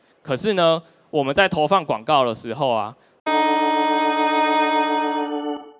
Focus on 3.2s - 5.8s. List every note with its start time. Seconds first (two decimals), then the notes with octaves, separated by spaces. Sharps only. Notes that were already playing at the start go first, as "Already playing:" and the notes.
3.27 D4 D#4 A4 F#5